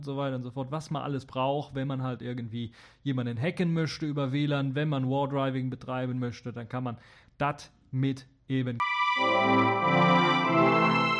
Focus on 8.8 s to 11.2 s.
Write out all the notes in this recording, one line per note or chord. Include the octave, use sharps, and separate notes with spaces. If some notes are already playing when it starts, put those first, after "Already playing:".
Already playing: B5 D6
A2 G3 C4
D3 F3 C4 B5 D6
C3 E3 A3 C6 E6